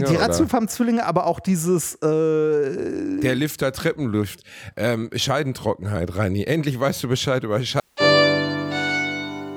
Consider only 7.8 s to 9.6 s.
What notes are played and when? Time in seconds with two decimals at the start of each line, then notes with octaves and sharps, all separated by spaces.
7.99 G2 D3 G3 B3 E4 D5
8.72 F#5